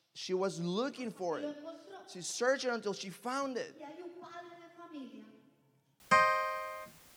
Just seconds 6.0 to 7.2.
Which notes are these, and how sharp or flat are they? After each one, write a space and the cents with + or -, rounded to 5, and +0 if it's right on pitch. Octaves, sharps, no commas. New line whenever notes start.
C5 +10 D#5 +0 G5 +0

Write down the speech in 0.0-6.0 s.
She was looking for it. She searched until she found it. Y hay un padre de familia,